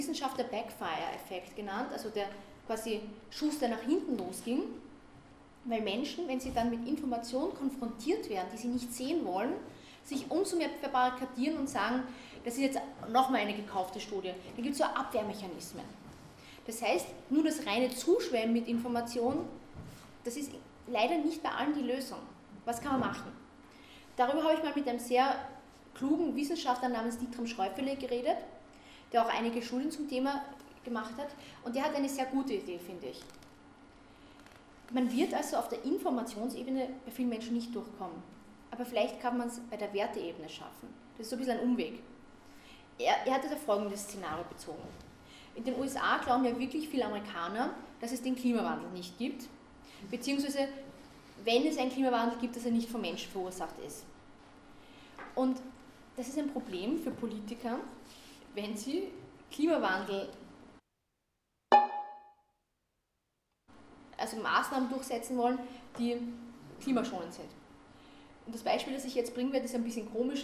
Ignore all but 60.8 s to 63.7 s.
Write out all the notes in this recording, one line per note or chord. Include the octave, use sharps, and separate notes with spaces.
D5 G#5